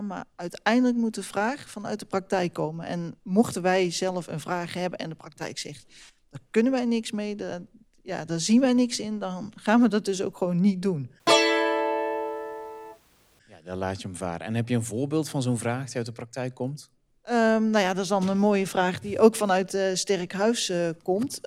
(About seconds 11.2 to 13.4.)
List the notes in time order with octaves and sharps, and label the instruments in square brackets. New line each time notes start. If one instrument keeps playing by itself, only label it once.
[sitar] E4 A4 D5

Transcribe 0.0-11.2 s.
Maar uiteindelijk moet de vraag vanuit de praktijk komen. En mochten wij zelf een vraag hebben en de praktijk zegt, daar kunnen wij niks mee, daar, ja, daar zien wij niks in, dan gaan we dat dus ook gewoon niet doen.